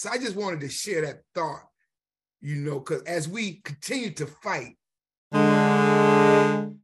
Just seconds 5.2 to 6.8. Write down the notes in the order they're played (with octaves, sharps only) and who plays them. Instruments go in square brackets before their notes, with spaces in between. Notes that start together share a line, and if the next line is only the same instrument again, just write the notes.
[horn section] D3 G#3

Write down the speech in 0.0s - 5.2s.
So I just wanted to share that thought, you know, because as we continue to fight